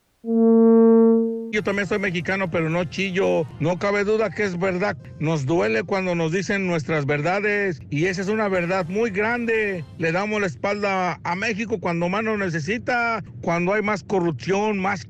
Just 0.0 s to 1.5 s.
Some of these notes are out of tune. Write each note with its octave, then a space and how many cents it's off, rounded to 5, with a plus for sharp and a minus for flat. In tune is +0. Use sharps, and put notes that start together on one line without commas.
A#3 -45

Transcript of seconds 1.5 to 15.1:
yo también soy mexicano, pero no chillo. No cabe duda que es verdad. Nos duele cuando nos dicen nuestras verdades. Y esa es una verdad muy grande. Le damos la espalda a México cuando más nos necesita. Cuando hay más corrupción, más